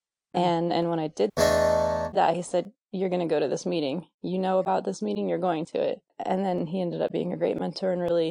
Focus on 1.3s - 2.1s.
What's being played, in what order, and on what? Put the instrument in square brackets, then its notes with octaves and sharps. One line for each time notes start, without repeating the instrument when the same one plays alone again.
[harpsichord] E2 A3 D4 D#4 D#5 C#6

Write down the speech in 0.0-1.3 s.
And, and when I did